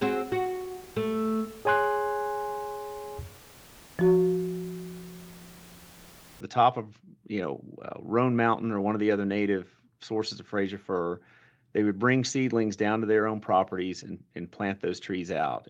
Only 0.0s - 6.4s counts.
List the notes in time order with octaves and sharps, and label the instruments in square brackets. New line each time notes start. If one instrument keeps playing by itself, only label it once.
[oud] C4 F#4 G#4
F#4
A3
[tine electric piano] G#4 C#5 G#5 C6 F#6
[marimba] F3 F#4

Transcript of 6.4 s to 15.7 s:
the top of you know uh, Roan Mountain or one of the other native sources of Fraser fir. They would bring seedlings down to their own properties and, and plant those trees out.